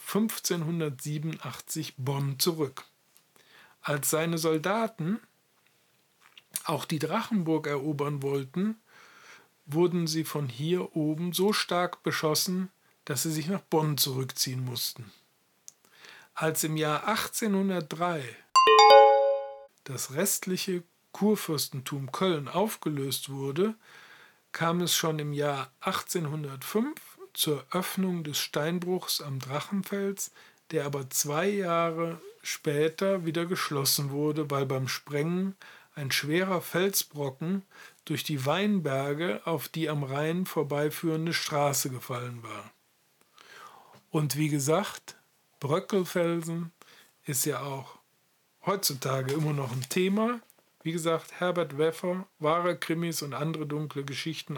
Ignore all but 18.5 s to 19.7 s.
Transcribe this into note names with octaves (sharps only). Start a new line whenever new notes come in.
C6
A4
G#5
C#5